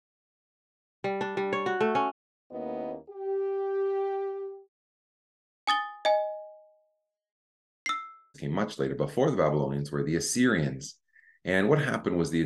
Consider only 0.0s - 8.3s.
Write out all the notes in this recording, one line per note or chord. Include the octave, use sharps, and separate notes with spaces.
G3
D4
G3
C#5
F#4
A3
C#4
D#2 A#3 B3 C#4 E4 D#5
G4
G#5 D#6 A6 G7
D#5 G#5
E6 C7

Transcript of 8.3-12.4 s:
came much later. Before the Babylonians were the Assyrians. And what happened was the